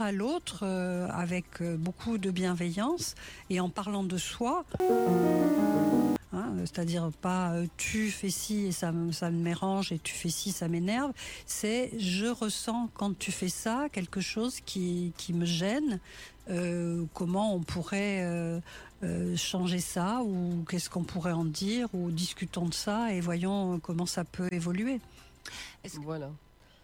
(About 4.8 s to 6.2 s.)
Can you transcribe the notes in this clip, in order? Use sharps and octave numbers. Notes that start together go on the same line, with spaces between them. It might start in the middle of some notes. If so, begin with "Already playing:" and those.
Already playing: F#4
A#3
F3
D#4
D4
G#3
D#3
B3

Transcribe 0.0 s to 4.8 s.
à l'autre euh, avec euh, beaucoup de bienveillance et en parlant de soi,